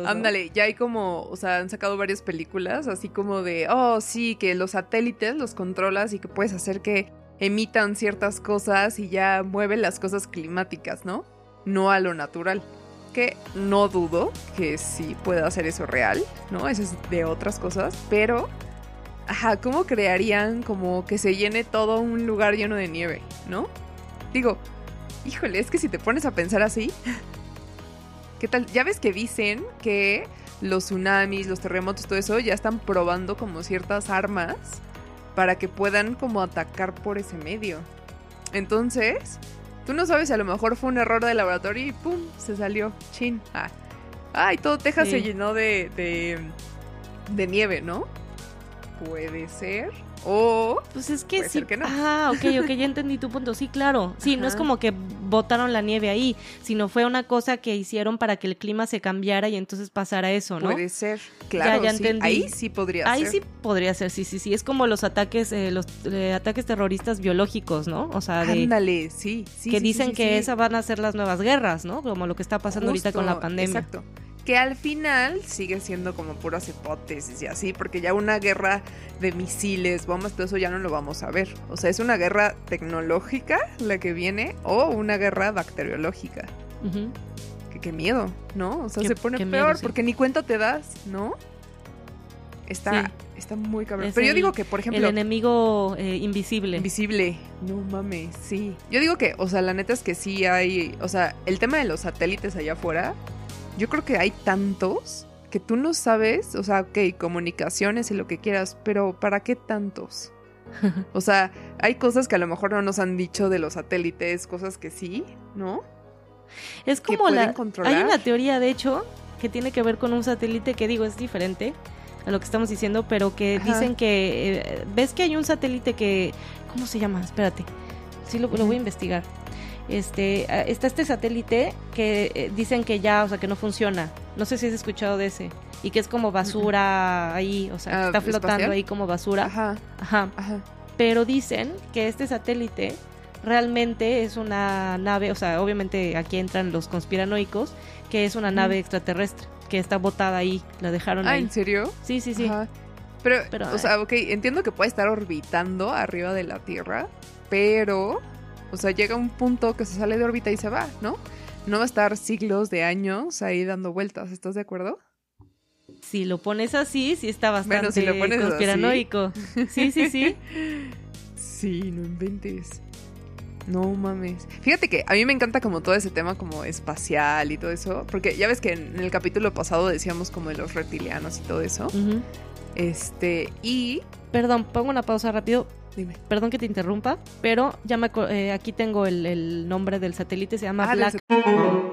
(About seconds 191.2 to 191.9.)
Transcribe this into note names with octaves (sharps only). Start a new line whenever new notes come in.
A#3
G#3
E3
F#3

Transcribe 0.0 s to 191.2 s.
¿no? Ándale, ya hay como, o sea, han sacado varias películas, así como de, oh, sí, que los satélites los controlas y que puedes hacer que emitan ciertas cosas y ya mueven las cosas climáticas, ¿no? No a lo natural. Que no dudo que sí pueda hacer eso real, ¿no? Eso es de otras cosas, pero, ¿cómo crearían como que se llene todo un lugar lleno de nieve, ¿no? Digo, híjole, es que si te pones a pensar así, ¿Qué tal? Ya ves que dicen que los tsunamis, los terremotos, todo eso ya están probando como ciertas armas para que puedan como atacar por ese medio. Entonces, tú no sabes a lo mejor fue un error de laboratorio y ¡pum! se salió. Chin. Ah. Ay, todo Texas Sí. se llenó de, de, de nieve, ¿no? Puede ser. O... Pues es que sí. que no. Ah, ok, ok, ya entendí tu punto. Sí, claro. Sí, no es como que botaron la nieve ahí, sino fue una cosa que hicieron para que el clima se cambiara y entonces pasara eso, ¿no? Puede ser. Claro, ya sí. entendí. Ahí sí podría Ahí ser. sí podría ser, sí, sí, sí. Es como los ataques, eh, los eh, ataques terroristas biológicos, ¿no? O sea, de Ándale, sí, sí. que sí, dicen sí, que esas van a ser las nuevas guerras, ¿no? Como lo que está pasando ahorita con la pandemia. Exacto. Que al final sigue siendo como puras hipótesis y así, porque ya una guerra de misiles, bombas, todo eso ya no lo vamos a ver. O sea, es una guerra tecnológica la que viene o una guerra bacteriológica. Que qué miedo, ¿no? O sea, Qué- se pone peor miedo, sí. porque ni cuenta te das, ¿no? Está, Sí. está muy cabrón. Es Pero yo el- digo que, por El ejemplo, enemigo eh, invisible. Invisible. No mames, sí. Yo digo que, o sea, la neta es que sí hay, o sea, el tema de los satélites allá afuera, yo creo que hay tantos que tú no sabes, o sea, ok, comunicaciones y lo que quieras, pero ¿para qué tantos? O sea, hay cosas que a lo mejor no nos han dicho de los satélites, cosas que sí, ¿no? Es como la. controlar. Hay una teoría, de hecho, que tiene que ver con un satélite que digo es diferente a lo que estamos diciendo, pero que Ajá. dicen que. eh, ¿Ves que hay un satélite que. ¿Cómo se llama? Espérate. Sí, lo, lo voy a investigar. Este, está este satélite que eh, dicen que ya, o sea, que no funciona. No sé si has escuchado de ese. Y que es como basura ahí, o sea, Ah, está flotando ¿espacial? ahí como basura. Ajá, Ajá. ajá. Pero dicen que este satélite realmente es una nave, o sea, obviamente aquí entran los conspiranoicos, que es una nave extraterrestre, que está botada ahí, la dejaron Ah, ahí. ¿en serio? Sí, sí, sí. Ajá. Pero, Pero, o sea, ok, entiendo que puede estar orbitando arriba de la Tierra, pero, o sea, llega un punto que se sale de órbita y se va, ¿no? No va a estar siglos de años ahí dando vueltas, ¿estás de acuerdo? Si lo pones así, sí está bastante Bueno, si lo pones así. conspiranoico. Sí, sí, sí. Sí, no inventes. No mames. Fíjate que a mí me encanta como todo ese tema como espacial y todo eso, porque ya ves que en el capítulo pasado decíamos como de los reptilianos y todo eso. Este, y Perdón, pongo una pausa rápido. Dime. Perdón que te interrumpa, pero ya me eh, aquí tengo el, el nombre del satélite, se llama Ah, ¿del Black?